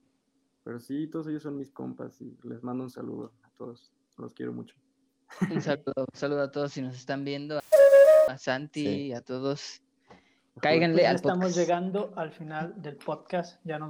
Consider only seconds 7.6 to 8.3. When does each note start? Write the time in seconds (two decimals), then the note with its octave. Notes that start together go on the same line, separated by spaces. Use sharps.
7.73 D#5
7.77 C#5
7.91 C#5
8.06 D#5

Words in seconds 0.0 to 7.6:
pero sí, todos ellos son mis compas y les mando un saludo a todos. Los quiero mucho. Un saludo, un saludo a todos si nos están viendo,